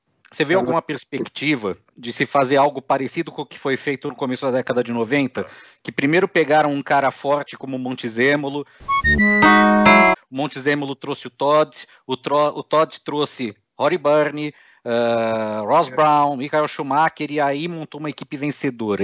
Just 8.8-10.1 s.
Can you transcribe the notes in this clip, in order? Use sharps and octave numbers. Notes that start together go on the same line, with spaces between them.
C#6
D2 A#6
G#3 B6
D#4 F#4
F#3 E4 C7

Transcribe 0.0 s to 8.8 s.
Você vê alguma perspectiva de se fazer algo parecido com o que foi feito no começo da década de 90? Que primeiro pegaram um cara forte como o Montezemolo,